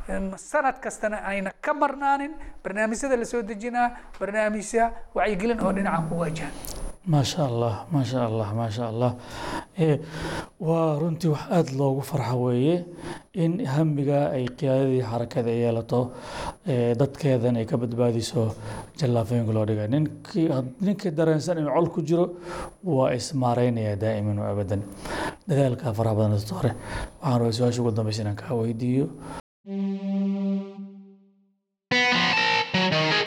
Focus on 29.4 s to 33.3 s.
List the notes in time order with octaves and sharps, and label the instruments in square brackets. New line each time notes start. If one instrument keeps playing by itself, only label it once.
[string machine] G3
[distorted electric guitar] B3
F3 B3
A#4 A5
F#3
D#3
G#4 A#4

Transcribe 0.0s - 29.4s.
sanad kastana ayna ka marnaanin. Barnaamijyada la soo dejinaa barnaamijya wacyigelin oo dhinacan ku waajahan maasha allah maasha allah maasha allah eh, waa runtii wax aada loogu farxo weeye in hamiga ay qiyaadadii xarakada yeelato eh, dadkeedan ay ka badbaadiso jallaafooyinka loo dhiga ninkii ninkii dareensan inuu col ku jiro waa ismaaraynayaa daa'iman oo abadan. Dadaalkaa faraha badan hore waxaan rabay su'aasha ugu dambaysa inaan kaa weydiiyo.